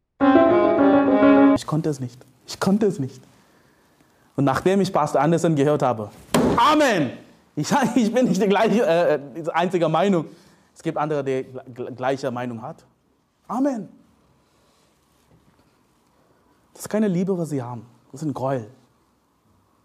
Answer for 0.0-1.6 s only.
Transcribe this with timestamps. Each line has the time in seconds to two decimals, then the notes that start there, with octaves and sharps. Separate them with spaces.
0.21 C4 C#4
0.35 E4
0.50 G#3 F4
0.65 E4
0.78 G3 C#4
0.93 C#4
1.08 G#3 C4
1.22 C#4
1.36 C#4